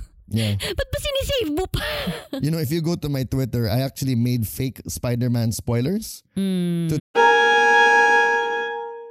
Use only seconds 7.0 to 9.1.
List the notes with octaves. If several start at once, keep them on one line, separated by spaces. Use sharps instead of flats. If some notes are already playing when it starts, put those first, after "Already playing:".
A#4 G#5